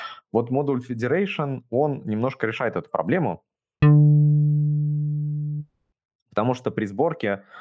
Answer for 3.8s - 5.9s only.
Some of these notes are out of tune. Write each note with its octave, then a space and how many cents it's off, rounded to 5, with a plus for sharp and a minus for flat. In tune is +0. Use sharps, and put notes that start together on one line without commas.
D3 +20